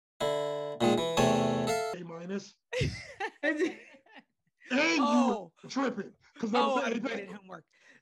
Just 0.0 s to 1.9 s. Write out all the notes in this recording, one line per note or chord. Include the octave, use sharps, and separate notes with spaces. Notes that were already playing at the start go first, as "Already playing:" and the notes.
D3 E4
A#2 D#3 G#3
E3
E2 C3 A3 C#5 G#5 A5
A4 E5 F5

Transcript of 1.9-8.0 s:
A minus. and oh. you tripping. Because oh, I'm good at homework.